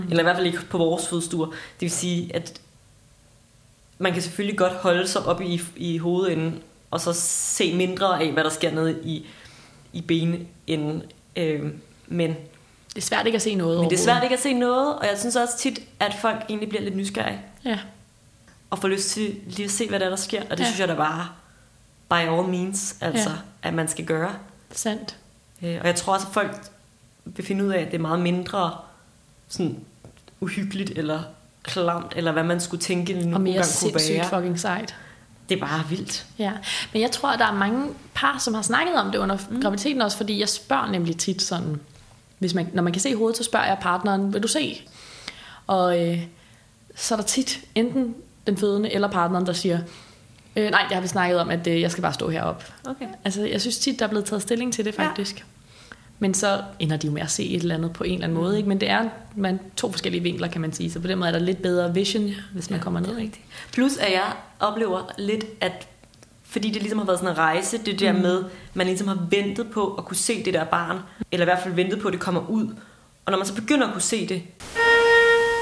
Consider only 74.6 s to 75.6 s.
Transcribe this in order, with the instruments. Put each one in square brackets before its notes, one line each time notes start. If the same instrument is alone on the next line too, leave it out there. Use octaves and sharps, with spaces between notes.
[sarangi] A#4